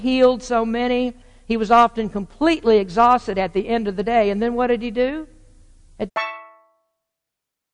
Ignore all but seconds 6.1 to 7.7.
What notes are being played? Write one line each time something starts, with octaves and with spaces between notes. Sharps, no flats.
E5 A5 C#6